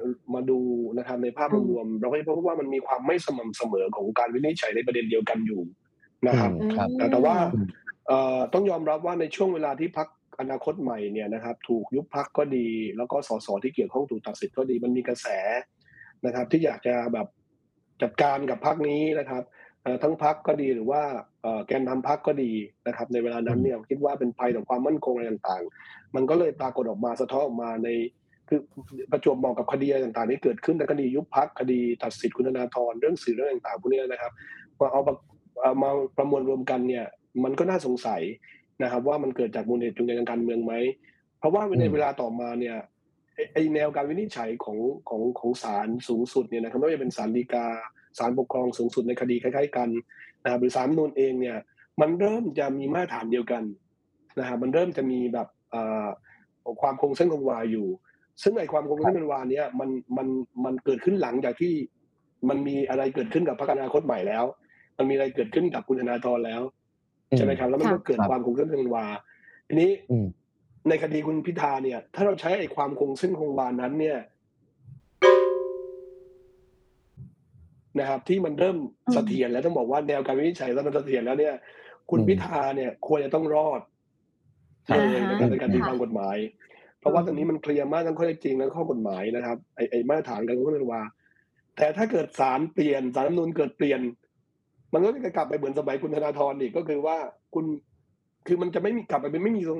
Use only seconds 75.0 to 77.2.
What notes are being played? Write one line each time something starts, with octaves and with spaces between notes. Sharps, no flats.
F#4 G4 C5 D5 B5 C6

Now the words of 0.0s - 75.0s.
มาดูนะครับในภาพรวมๆเราก็จะพบว่ามันมีความไม่สม่ำเสมอของการวินิจฉัยในประเด็นเดียวกันอยู่นะครับอืมครับแต่แต่ว่าอืมเอ่อต้องยอมรับว่าในช่วงเวลาที่พักอนาคตใหม่เนี่ยนะครับ ถูกยุบพักก็ดี แล้วก็สสที่เกี่ยวข้องถูกตัดสิทธิ์ก็ดีมันมีกระแสนะครับ ที่อยากจะแบบจัดการกับพักนี้นะครับทั้งพักก็ดีหรือว่าแกนนำพักก็ดีนะครับ ในเวลานั้นเนี่ยคิดว่าเป็นภัยต่อความมั่นคงอะไรต่างๆ มันก็เลยปรากฏออกมาสะท้อนออกมาในคือประจวบเหมาะกับคดีต่างๆที่เกิดขึ้นในคดียุบพักคดีตัดสิทธิ์คุณธนาธรเรื่องสื่อเรื่องต่างๆพวกนี้นะครับมาเอามาประมวลรวมกันเนี่ยมันก็น่าสงสัยนะครับ ว่ามันเกิดจากมูลเหตุจูงใจทางการเมืองไหมเพราะว่าในเวลาต่อมาเนี่ยไอแนวการวินิจฉัยของของของศาลสูงสุดเนี่ยนะครับไม่ว่าจะเป็นศาลฎีกาศาลปกครองสูงสุดในคดีคล้ายๆกันนะครับหรือศาลนูนเองเนี่ยมันเริ่มจะมีมาตรฐานเดียวกันนะครับมันเริ่มจะมีแบบความคงเส้นคงวาอยู่ซึ่งไอความคงเส้นคงวาเนี่ยมันมันมันเกิดขึ้นหลังจากที่มันมีอะไรเกิดขึ้นกับพรรคอนาคตใหม่แล้วมันมีอะไรเกิดขึ้นกับคุณธนาธรแล้วใช่ไหมครับแล้วมันก็เกิดความคงเส้นคงวาทีนี้ในคดีคุณพิธาเนี่ย ถ้าเราใช้ไอ้ความคงเส้นคงวานั้น เนี่ย